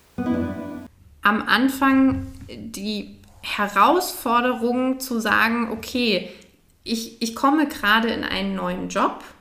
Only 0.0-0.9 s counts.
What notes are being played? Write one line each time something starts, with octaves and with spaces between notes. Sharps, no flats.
B3
E4
D4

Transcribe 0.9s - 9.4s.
am Anfang die Herausforderung zu sagen, okay, ich, ich komme gerade in einen neuen Job.